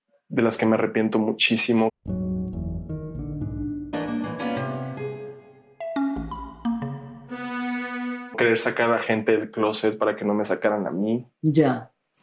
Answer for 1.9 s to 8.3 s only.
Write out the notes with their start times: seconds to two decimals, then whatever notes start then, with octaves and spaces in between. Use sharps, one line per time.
2.05 D#1 G#2 F#3
2.53 F#1 E2
2.89 D#3
3.15 A#1 D3
3.40 B1 G#2 D4
3.93 E3 A3 D4 A#4 D#5
4.08 A#3
4.24 A#2 E3
4.39 A#3 B3 C#4 F4 D5
4.56 C3
4.97 G#4
5.80 E5
5.96 C#4
6.16 A1
6.31 B5
6.65 A#3
6.82 C#3
7.31 B3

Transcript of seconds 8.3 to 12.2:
Querer sacar a gente del closet para que no me sacaran a mí. Ya.